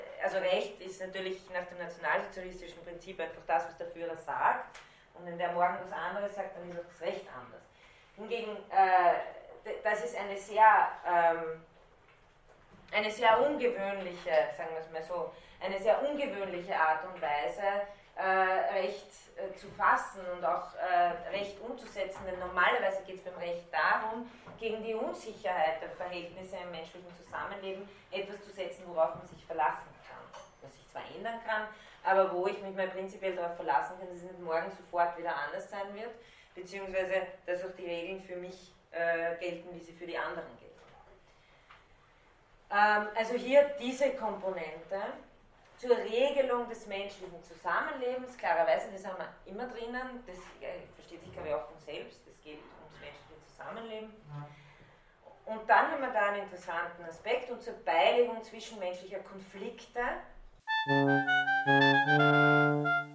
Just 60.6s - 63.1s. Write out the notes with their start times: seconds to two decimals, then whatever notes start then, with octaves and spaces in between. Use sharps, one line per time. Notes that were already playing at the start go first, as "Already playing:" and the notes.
60.68 A5
60.88 C#3 A5
61.07 G5
61.27 F#5
61.47 G5
61.67 C#3 G#5
61.80 A5
61.93 G#5
62.06 D3 G5
62.19 F5
62.32 F5
62.85 F5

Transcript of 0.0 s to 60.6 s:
also Recht ist natürlich nach dem nationalsozialistischen Prinzip einfach das, was der Führer sagt. Und wenn der morgen was anderes sagt, dann ist auch das Recht anders. Hingegen, äh, das ist eine sehr, ähm, eine sehr ungewöhnliche, sagen wir es mal so, eine sehr ungewöhnliche Art und Weise, äh, Recht äh, zu fassen und auch äh, Recht umzusetzen. Denn normalerweise geht es beim Recht darum, gegen die Unsicherheit der Verhältnisse im menschlichen Zusammenleben etwas zu setzen, worauf man sich verlassen kann. Was sich zwar ändern kann, aber wo ich mich mal prinzipiell darauf verlassen kann, dass es nicht morgen sofort wieder anders sein wird beziehungsweise dass auch die Regeln für mich äh, gelten, wie sie für die anderen gelten. Ähm, also hier diese Komponente zur Regelung des menschlichen Zusammenlebens, klarerweise, das haben wir immer drinnen, das äh, versteht sich glaube ich auch von selbst, es geht ums menschliche Zusammenleben. Und dann haben wir da einen interessanten Aspekt und zur Beilegung zwischenmenschlicher Konflikte